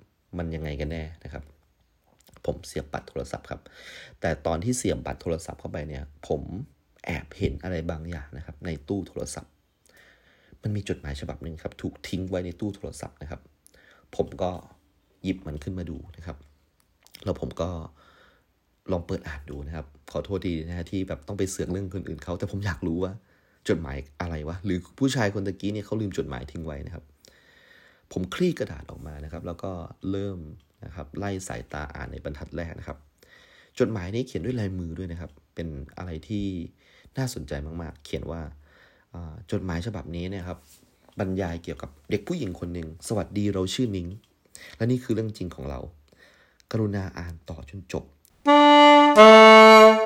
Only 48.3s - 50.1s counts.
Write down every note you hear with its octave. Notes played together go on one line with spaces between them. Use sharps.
D4
A3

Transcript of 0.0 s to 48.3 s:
มันยังไงกันแน่นะครับผมเสียบบัตรโทรศัพท์ครับแต่ตอนที่เสียบบัตรโทรศัพท์เข้าไปเนี่ย ผมแอบเห็นอะไรบางอย่างนะครับ ในตู้โทรศัพท์มันมีจดหมายฉบับหนึ่งครับ ถูกทิ้งไว้ในตู้โทรศัพท์นะครับผมก็หยิบมันขึ้นมาดูนะครับแล้วผมก็ลองเปิดอ่านดูนะครับ ขอโทษทีนะฮะที่แบบต้องไปเสือกเรื่องคนอื่นเขาแต่ผมอยากรู้ว่าจดหมายอะไรวะ หรือผู้ชายคนตะกี้เนี่ยเขาลืมจดหมายทิ้งไว้นะครับผมคลี่กระดาษออกมานะครับ แล้วก็เริ่มนะครับไล่สายตาอ่านในบรรทัดแรกนะครับจดหมายนี้เขียนด้วยลายมือด้วยนะครับ เป็นอะไรที่น่าสนใจมาก ๆ เขียนว่าจดหมายฉบับนี้เนี่ยครับบรรยายเกี่ยวกับเด็กผู้หญิงคนหนึ่งสวัสดีเราชื่อนิ้งและนี่คือเรื่องจริงของเรากรุณาอ่านต่อจนจบ